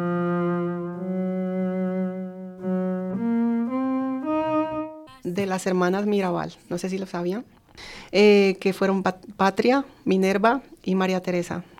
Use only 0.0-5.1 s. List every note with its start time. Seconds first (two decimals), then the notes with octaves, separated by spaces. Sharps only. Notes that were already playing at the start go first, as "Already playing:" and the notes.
Already playing: F3
0.97 F#3
2.61 F#3
3.16 A#3
3.71 C4
4.26 D#4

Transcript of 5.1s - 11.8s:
de las hermanas Mirabal, no sé si lo sabían, eh, que fueron Patria, Minerva y María Teresa,